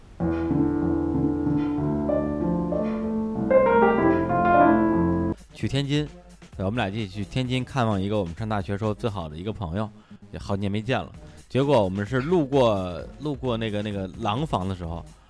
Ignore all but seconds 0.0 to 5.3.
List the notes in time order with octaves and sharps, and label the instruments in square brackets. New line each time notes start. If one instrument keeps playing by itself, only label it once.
[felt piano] E2
D3
E2
D3
D3
D2
[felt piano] D2 [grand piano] D5
[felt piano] F3
[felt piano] A3 [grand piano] D5
[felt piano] A3
C2
[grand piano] C5
[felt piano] A3 [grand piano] A#4
[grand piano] G4
[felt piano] F1 [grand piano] E4
[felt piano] F1 [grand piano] F4
[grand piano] F4
D4
[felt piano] A3 [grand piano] E4
[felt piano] F2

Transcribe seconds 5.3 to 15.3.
去天津，对，我们俩一起去天津看望一个我们上大学时候最好的一个朋友，也好几年没见了。结果我们是路过路过那个那个廊坊的时候，